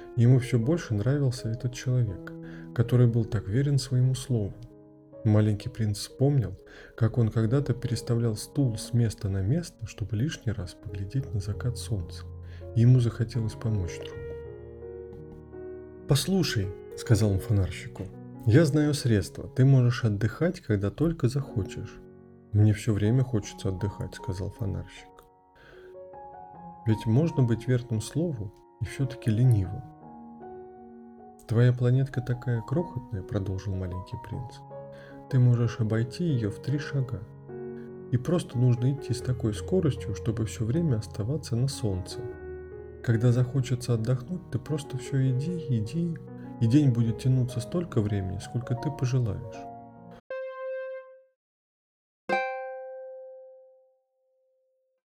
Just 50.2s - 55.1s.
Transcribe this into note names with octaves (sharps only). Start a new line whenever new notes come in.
C5
C5 G5